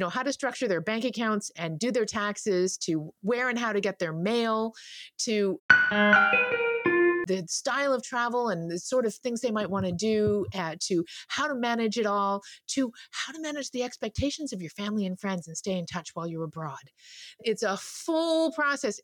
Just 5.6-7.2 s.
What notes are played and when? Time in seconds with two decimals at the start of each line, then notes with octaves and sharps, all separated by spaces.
5.70 F#6
5.91 G#3
6.13 G5 F6 F#6
6.33 B4
6.52 A#4
6.86 F4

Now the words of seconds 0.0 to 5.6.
know, how to structure their bank accounts and do their taxes to where and how to get their mail to